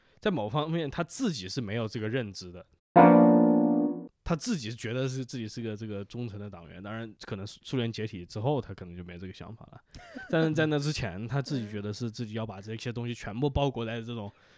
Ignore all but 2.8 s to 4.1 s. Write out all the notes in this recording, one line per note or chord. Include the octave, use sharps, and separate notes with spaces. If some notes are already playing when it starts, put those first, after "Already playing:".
F3 A#3 B3 C#4 D4